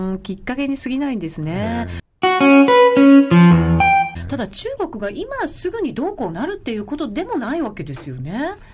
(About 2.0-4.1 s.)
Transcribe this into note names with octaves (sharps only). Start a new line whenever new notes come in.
F#4
C#4
B4
C#4
F3
E2
G5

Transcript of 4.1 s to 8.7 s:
ただ中国が今すぐにどうこうなるっていうことでもないわけですよね。